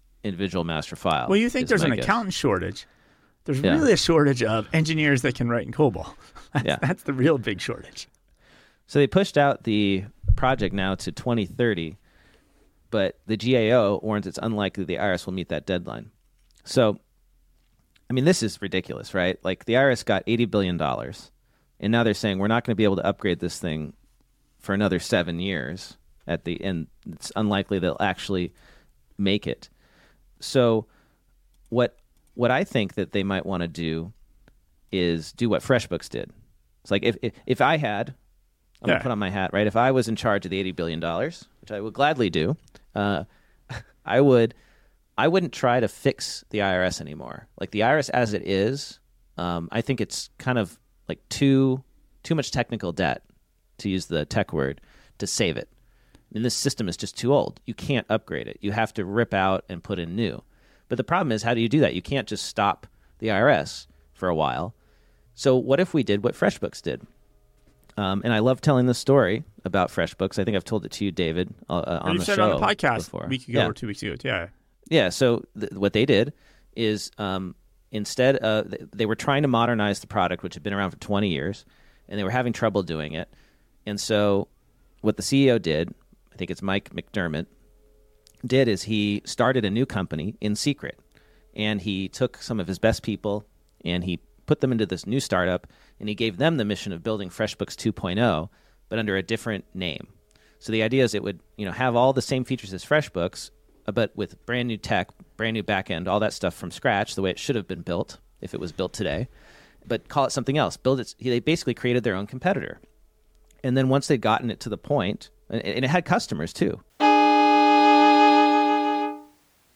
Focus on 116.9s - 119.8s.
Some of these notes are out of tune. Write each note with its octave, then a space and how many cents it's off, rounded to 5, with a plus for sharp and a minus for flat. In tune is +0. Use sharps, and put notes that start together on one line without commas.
D4 +30 G#4 +0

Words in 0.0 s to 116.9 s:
individual master file. Well, you think there's an guess. accountant shortage. There's Yeah. really a shortage of engineers that can write in COBOL. That's, Yeah. that's the real big shortage. So they pushed out the project now to 2030, but the GAO warns it's unlikely the IRS will meet that deadline. So, I mean, this is ridiculous, right? Like the IRS got $80 billion, and now they're saying we're not going to be able to upgrade this thing for another seven years at the end. It's unlikely they'll actually make it. So, what what I think that they might want to do is do what FreshBooks did. It's like if if, if I had, I'm Yeah. gonna put on my hat, right? If I was in charge of the eighty billion dollars, which I would gladly do, uh, I would I wouldn't try to fix the IRS anymore. Like the IRS as it is, um, I think it's kind of like too too much technical debt, to use the tech word, to save it. And this system is just too old. You can't upgrade it. You have to rip out and put in new. But the problem is, how do you do that? You can't just stop the IRS for a while. So what if we did what FreshBooks did? Um, and I love telling this story about FreshBooks. I think I've told it to you, David, uh, uh, on you the said show on the podcast before. a week ago Yeah. or two weeks ago. Yeah. Yeah. So th- what they did is um, instead, uh, th- they were trying to modernize the product, which had been around for 20 years, and they were having trouble doing it. And so what the CEO did, think it's Mike McDermott, did is he started a new company in secret, and he took some of his best people and he put them into this new startup, and he gave them the mission of building FreshBooks 2.0, but under a different name. So the idea is it would you know have all the same features as FreshBooks, uh, but with brand new tech, brand new backend, all that stuff from scratch, the way it should have been built if it was built today. But call it something else. Build it. They basically created their own competitor. And then once they'd gotten it to the point, and and it had customers too,